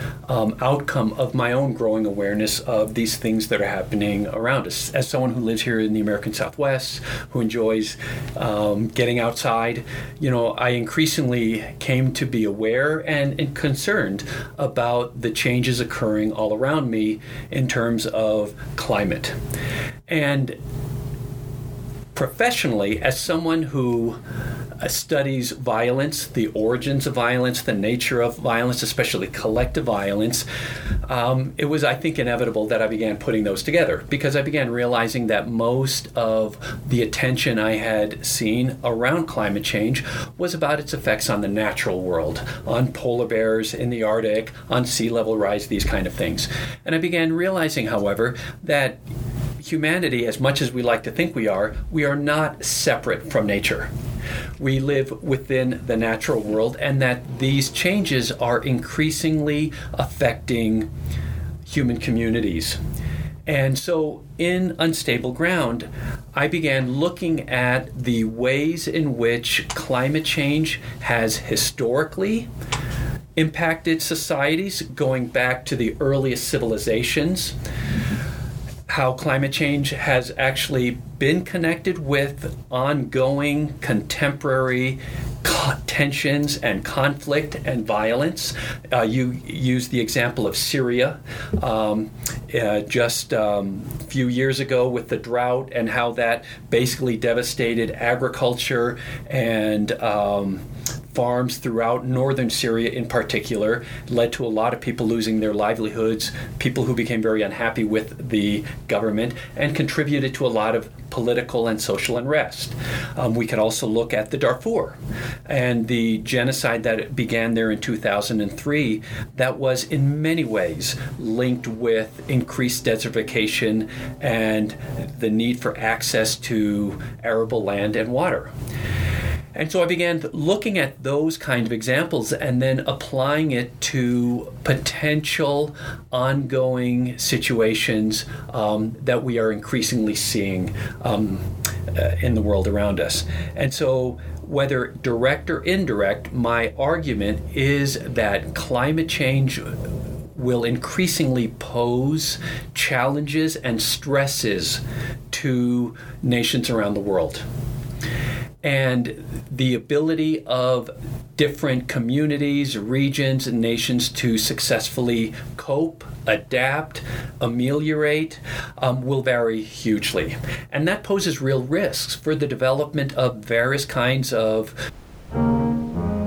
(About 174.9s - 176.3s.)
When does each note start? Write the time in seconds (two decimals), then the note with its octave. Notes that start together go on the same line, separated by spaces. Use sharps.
175.32 D#2 C#3 A#3
175.96 F2 G#3